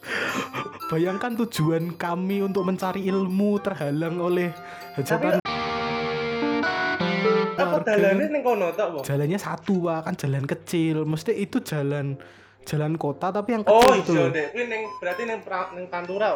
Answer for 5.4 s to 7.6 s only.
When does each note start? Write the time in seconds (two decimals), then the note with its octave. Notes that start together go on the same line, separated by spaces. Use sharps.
5.46 A#3 G4
6.42 D4
6.63 E4 F#4 F#6
7.00 F3 G3
7.25 A4